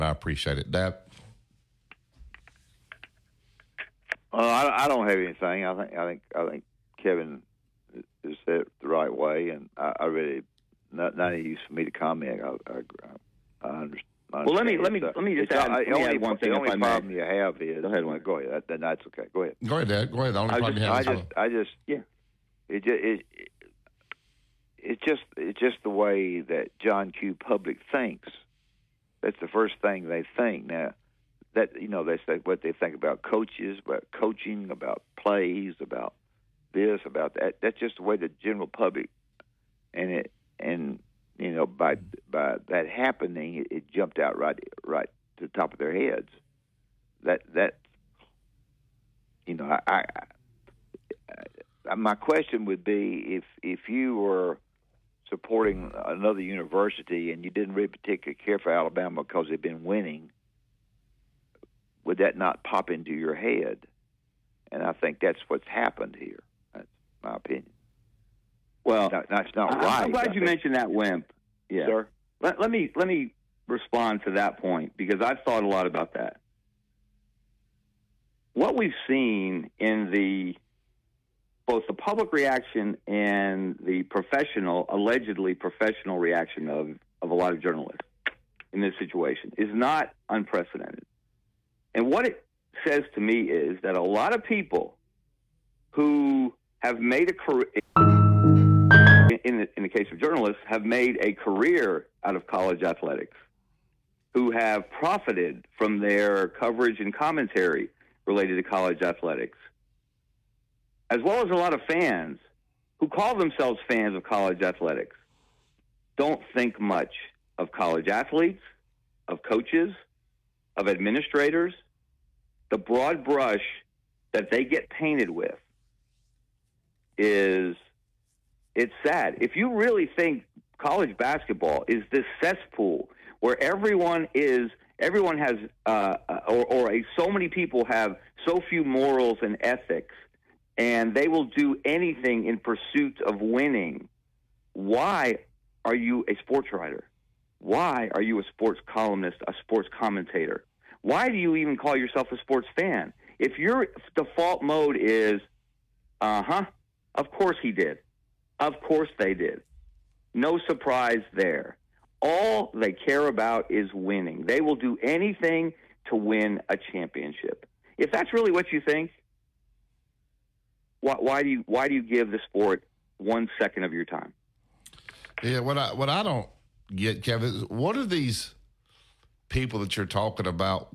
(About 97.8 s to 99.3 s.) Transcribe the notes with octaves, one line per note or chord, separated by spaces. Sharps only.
G#2 E3 E6
G#2 D#3
G#2 D#3 G6
G#6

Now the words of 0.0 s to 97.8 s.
I appreciate it. That. Uh, I, I don't have anything. I think I think I think Kevin is said it the right way, and I, I really not, not any use for me to comment. I, I, I understand well, let me let me let me just add, let me add one thing. The only if I problem may. you have is go ahead. Go ahead. Then that's okay. Go ahead. Go ahead, Dad. Go ahead. The only I problem just, you have I is just, I just, yeah. It just, it, it, it's just, it's just the way that John Q. Public thinks. That's the first thing they think. Now, that you know, they say what they think about coaches, about coaching, about plays, about this, about that. That's just the way the general public, and it, and you know, by by that happening, it, it jumped out right right to the top of their heads. That that you know, I, I, I my question would be if if you were supporting another university and you didn't really particularly care for Alabama because they've been winning, would that not pop into your head? And I think that's what's happened here. That's my opinion. Well, no, that's not I, right. I'm glad I you think- mentioned that wimp. Yeah. Sir? Let, let me let me respond to that point because I've thought a lot about that. What we've seen in the both the public reaction and the professional, allegedly professional reaction of, of a lot of journalists in this situation is not unprecedented. And what it says to me is that a lot of people who have made a career